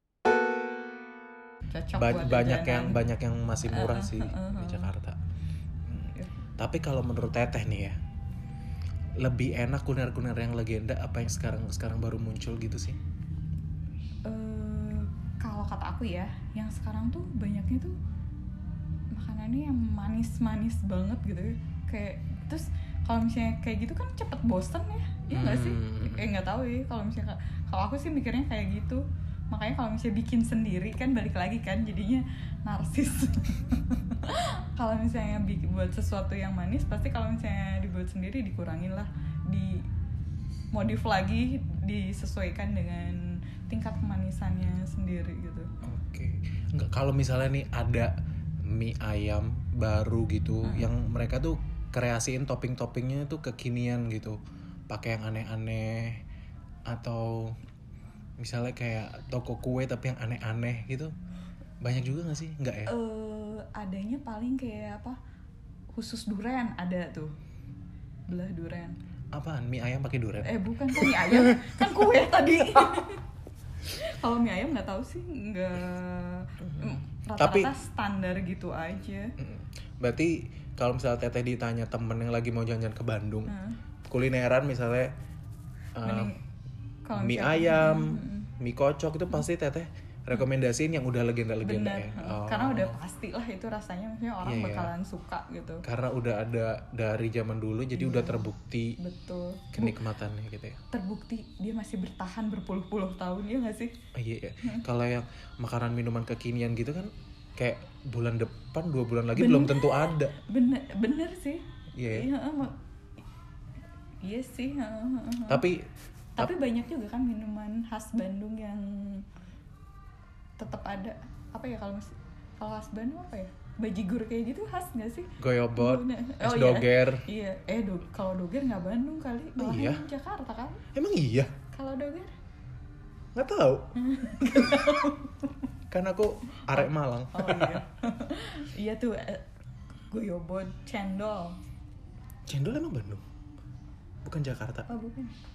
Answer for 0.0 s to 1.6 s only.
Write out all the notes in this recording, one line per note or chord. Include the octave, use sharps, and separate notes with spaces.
A#3 B3 F#4 A4 B4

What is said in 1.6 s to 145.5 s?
Cocok ba- banyak jajanan. yang banyak yang masih murah Heeh, sih heeh, di heeh. Jakarta. Hmm. Ya. Tapi kalau menurut Teteh nih ya, lebih enak kuliner-kuliner yang legenda apa yang sekarang sekarang baru muncul gitu sih? Kalau kata aku ya yang sekarang tuh banyaknya tuh makanannya yang manis-manis banget gitu. Ya kayak terus kalau misalnya kayak gitu kan cepet bosen ya iya nggak sih? Hmm. eh nggak tahu ya kalau misalnya kalau aku sih mikirnya kayak gitu. Makanya kalau misalnya bikin sendiri kan balik lagi kan jadinya narsis. Kalau misalnya bikin buat sesuatu yang manis pasti kalau misalnya dibuat sendiri dikurangin lah di modif lagi disesuaikan dengan tingkat kemanisannya sendiri gitu kalau misalnya nih ada mie ayam baru gitu yang mereka tuh kreasiin topping-toppingnya tuh kekinian gitu. Pakai yang aneh-aneh atau misalnya kayak toko kue tapi yang aneh-aneh gitu. Banyak juga gak sih? Enggak ya? eh adanya paling kayak apa khusus duren ada tuh belah duren Apaan? Mie ayam pakai durian? eh bukan kan mie ayam kan kue tadi kalau mie ayam nggak tahu sih nggak rata-rata standar gitu aja. Berarti kalau misalnya Teteh ditanya temen yang lagi mau jalan-jalan ke Bandung, Nah, kulineran misalnya uh, mending mie ayam, mie kocok itu pasti teteh rekomendasiin yang udah legenda-legenda bener ya. Oh. karena udah pasti lah itu rasanya maksudnya orang Iya, iya. bakalan suka gitu Karena udah ada dari zaman dulu, jadi udah terbukti betul kenikmatannya gitu ya. terbukti dia masih bertahan berpuluh-puluh tahun ya nggak sih Oh, iya, iya. Kalau yang makanan minuman kekinian gitu kan, kayak bulan depan dua bulan lagi belum tentu ada. bener bener sih Iya, ya? iya iya sih. Tapi tapi banyak juga kan minuman khas Bandung yang tetap ada apa ya kalau kalau khas Bandung apa ya bajigur kayak gitu khas nggak sih goyobot, Bener. es Oh, iya. doger, iya eh do kalau doger nggak Bandung kali Oh, iya? Jakarta kan emang iya? Kalau doger? Nggak tahu. kan aku arek Malang. Oh iya. iya tuh eh, goyobot cendol. Cendol emang Bandung? Bukan Jakarta. Oh bukan.